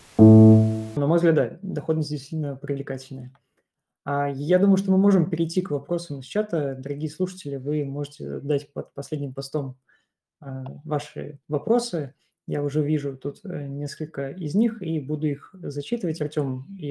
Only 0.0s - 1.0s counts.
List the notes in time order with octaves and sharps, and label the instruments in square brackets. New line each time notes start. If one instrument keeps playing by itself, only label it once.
[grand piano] A2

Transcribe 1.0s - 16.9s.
на мой взгляд, да, доходность действительно привлекательная. А я думаю, что мы можем перейти к вопросам из чата. Дорогие слушатели, вы можете дать под последним постом а, ваши вопросы. Я уже вижу тут э, несколько из них и буду их зачитывать. Артем и